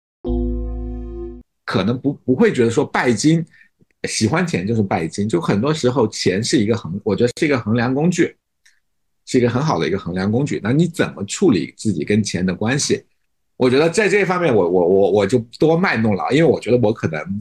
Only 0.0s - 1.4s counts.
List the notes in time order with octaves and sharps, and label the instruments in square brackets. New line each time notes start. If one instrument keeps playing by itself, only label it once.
[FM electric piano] A1 B3 F4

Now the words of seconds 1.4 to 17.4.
可能不不会觉得说拜金，喜欢钱就是拜金。就很多时候，钱是一个衡，我觉得是一个衡量工具，是一个很好的一个衡量工具。那你怎么处理自己跟钱的关系？我觉得在这方面，我我我我就多卖弄了，因为我觉得我可能